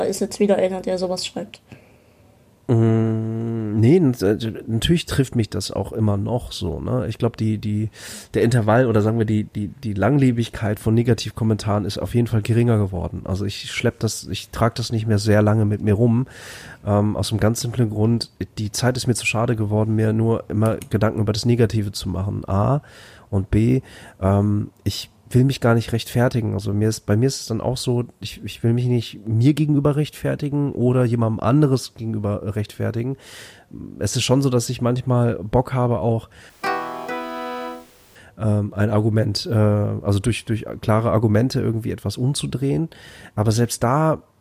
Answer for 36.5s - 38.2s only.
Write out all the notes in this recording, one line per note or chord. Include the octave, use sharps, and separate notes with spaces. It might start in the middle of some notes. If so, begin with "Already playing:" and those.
B2 E3 F#4 G4
B3 E4 B4